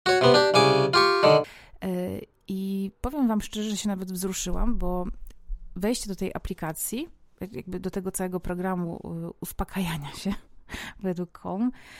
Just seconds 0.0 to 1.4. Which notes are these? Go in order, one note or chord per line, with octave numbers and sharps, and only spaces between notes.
F#4 C#5
C3 B3
D4 G4
C2 C#3 G#5 D6
F4 G4 C#6
D3 D#3